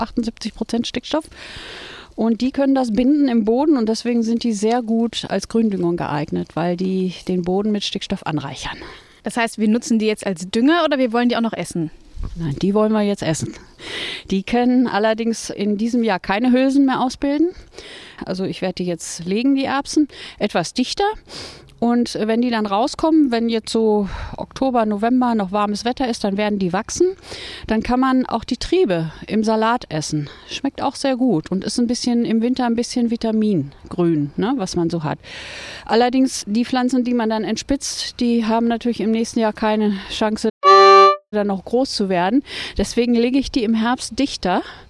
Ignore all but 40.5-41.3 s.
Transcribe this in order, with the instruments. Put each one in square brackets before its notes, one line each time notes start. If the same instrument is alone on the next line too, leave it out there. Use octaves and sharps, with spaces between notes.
[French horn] G4 [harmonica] D5